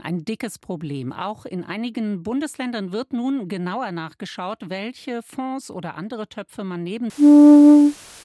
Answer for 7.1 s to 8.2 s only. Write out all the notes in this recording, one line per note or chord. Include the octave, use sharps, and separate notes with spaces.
D4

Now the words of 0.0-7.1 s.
ein dickes Problem. Auch in einigen Bundesländern wird nun genauer nachgeschaut, welche Fonds oder andere Töpfe man neben